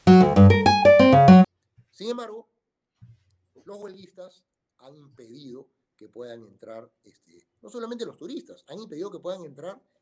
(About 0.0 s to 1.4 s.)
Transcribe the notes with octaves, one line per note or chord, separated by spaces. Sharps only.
F#3
D2
G2
A#4
G#5
D5
C4
C#3
F#3